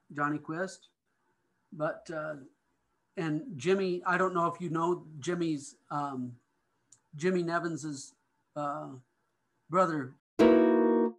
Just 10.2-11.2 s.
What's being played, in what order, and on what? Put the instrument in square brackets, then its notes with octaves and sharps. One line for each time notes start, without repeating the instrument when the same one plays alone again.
[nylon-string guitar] A#3 D#4 E4 F#4 A#4 B4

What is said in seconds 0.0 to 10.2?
Johnny Quist. But uh, and Jimmy, I don't know if you know Jimmy's um, Jimmy Nevins's uh, brother